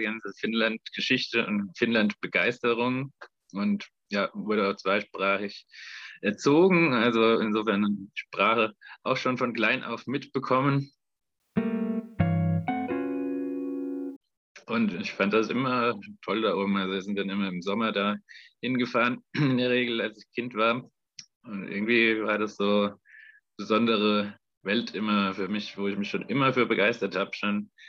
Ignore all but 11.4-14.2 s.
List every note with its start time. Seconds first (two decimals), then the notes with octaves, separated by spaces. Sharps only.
11.57 G3 A3 A#3
12.20 G2 E3 C#5 F5
12.68 A3 C4 F#5
12.88 C#4 F4 F#4 B4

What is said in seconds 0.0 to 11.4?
ganze Finnland-Geschichte und Finnland-Begeisterung und ja, wurde auch zweisprachig erzogen, also insofern Sprache auch schon von klein auf mitbekommen.